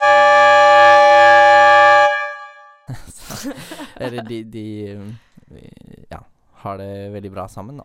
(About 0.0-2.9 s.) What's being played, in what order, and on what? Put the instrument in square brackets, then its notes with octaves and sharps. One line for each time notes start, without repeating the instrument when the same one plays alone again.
[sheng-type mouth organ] D5 G#5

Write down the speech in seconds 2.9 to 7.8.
Så, eller de, de eh, ja, har det veldig bra sammen, da.